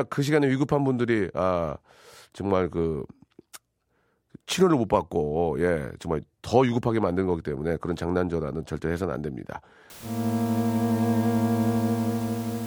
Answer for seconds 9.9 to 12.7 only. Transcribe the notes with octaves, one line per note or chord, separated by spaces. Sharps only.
A2 A#3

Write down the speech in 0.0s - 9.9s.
그 시간에 위급한 분들이 아 정말 그 치료를 못 받고 예 정말 더 위급하게 만든 거기 때문에 그런 장난 전화는 절대 해서는 안 됩니다.